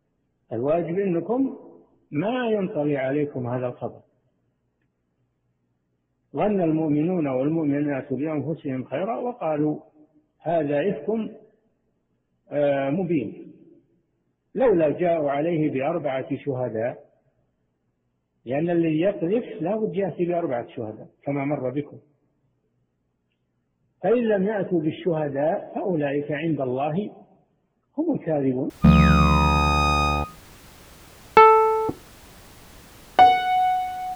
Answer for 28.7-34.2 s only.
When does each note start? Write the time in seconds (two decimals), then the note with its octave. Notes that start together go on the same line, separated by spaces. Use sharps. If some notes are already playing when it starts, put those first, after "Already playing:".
28.84 D2 D#3 F3 A3 D#6
31.37 A4
33.19 F#5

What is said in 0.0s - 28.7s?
الواجب أنكم ما ينطلي عليكم هذا الخبر. ظن المؤمنون والمؤمنات بأنفسهم خيرا وقالوا هذا إفك آه، مبين. لولا جاءوا عليه بأربعة شهداء لأن الذي يقذف لا بد يأتي بأربعة شهداء كما مر بكم. فإن لم يأتوا بالشهداء فأولئك عند الله هم الكاذبون.